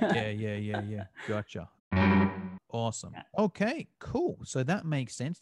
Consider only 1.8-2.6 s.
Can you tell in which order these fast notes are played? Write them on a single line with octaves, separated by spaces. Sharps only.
F#2 F#3 G3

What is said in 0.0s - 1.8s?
yeah, yeah, yeah, yeah. Gotcha.